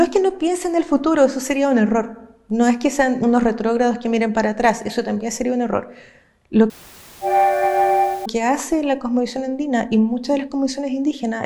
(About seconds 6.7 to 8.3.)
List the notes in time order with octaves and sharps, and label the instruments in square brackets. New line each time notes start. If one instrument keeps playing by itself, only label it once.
[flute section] F#4 D5 F5 G5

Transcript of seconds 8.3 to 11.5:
que hace la cosmovisión andina y muchas de las cosmovisiones indígenas